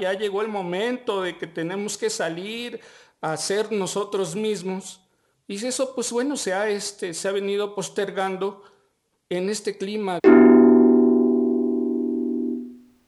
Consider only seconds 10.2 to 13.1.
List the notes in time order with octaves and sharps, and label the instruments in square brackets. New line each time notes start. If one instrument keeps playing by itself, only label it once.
[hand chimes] B3 D4 E4 F#4 G4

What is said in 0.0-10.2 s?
ya llegó el momento de que tenemos que salir a ser nosotros mismos. Y eso, pues bueno, se ha, este, se ha venido postergando en este clima